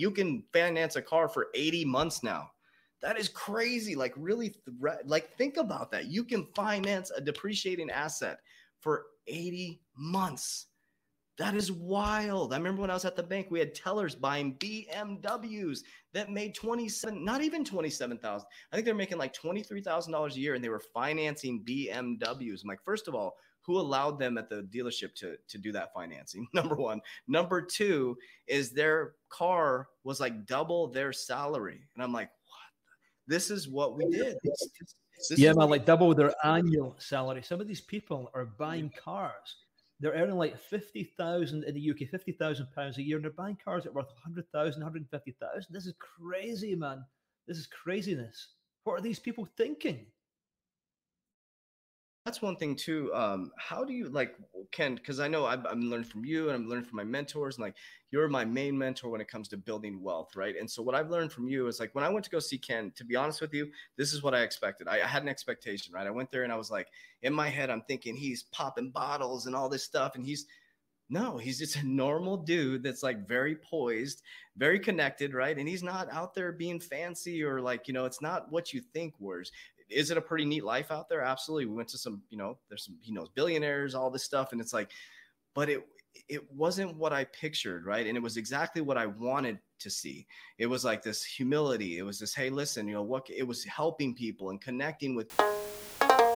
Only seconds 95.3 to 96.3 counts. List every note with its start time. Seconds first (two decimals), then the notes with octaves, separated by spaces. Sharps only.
95.39 G#3
96.01 C#4
96.10 C4
96.19 A#3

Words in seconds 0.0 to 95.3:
You can finance a car for 80 months now. That is crazy. Like really, like think about that. You can finance a depreciating asset for 80 months. That is wild. I remember when I was at the bank, we had tellers buying BMWs that made 27, not even 27,000. I think they're making like $23,000 a year and they were financing BMWs. I'm like, first of all, who allowed them at the dealership to, to do that financing? Number one. Number two is their car was like double their salary. And I'm like, what? This is what we did. This, this yeah, man, like double their annual salary. Some of these people are buying cars they're earning like 50,000 in the UK, 50,000 pounds a year, and they're buying cars that are worth 100,000, 150,000. This is crazy, man. This is craziness. What are these people thinking? That's one thing too. Um, how do you like Ken? Because I know I'm, I'm, learning from you and I'm learning from my mentors, and like you're my main mentor when it comes to building wealth, right? And so what I've learned from you is like when I went to go see Ken. To be honest with you, this is what I expected. I, I had an expectation, right? I went there and I was like, in my head, I'm thinking he's popping bottles and all this stuff, and he's no, he's just a normal dude that's like very poised, very connected, right? And he's not out there being fancy or like, you know, it's not what you think Whereas is it a pretty neat life out there? Absolutely. We went to some, you know, there's some, he knows billionaires, all this stuff. And it's like, but it, it wasn't what I pictured, right? And it was exactly what I wanted to see. It was like this humility. It was this, hey, listen, you know, what it was helping people and connecting with